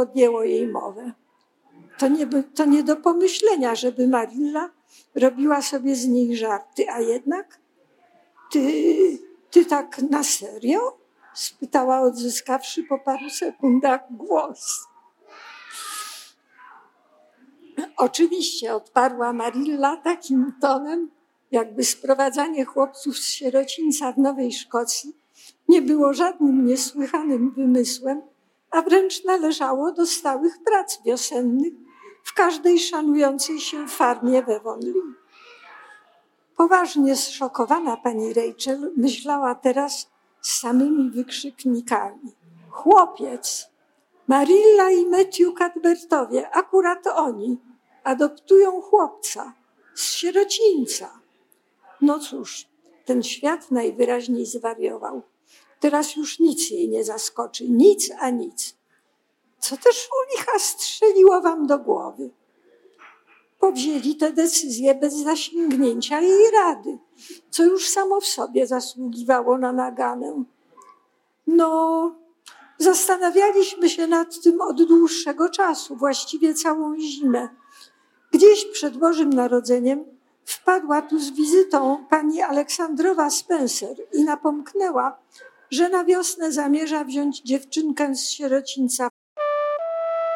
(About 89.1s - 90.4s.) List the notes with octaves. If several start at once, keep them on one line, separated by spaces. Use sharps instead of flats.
D5
E5